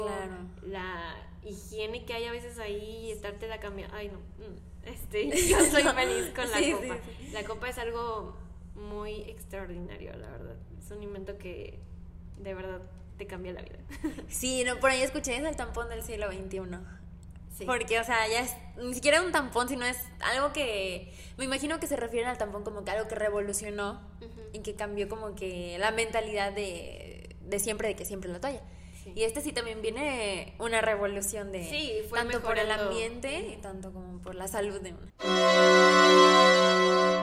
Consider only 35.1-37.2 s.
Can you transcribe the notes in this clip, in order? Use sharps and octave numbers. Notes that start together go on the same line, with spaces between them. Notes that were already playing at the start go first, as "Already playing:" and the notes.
F#3 D4 F#4 C5 E5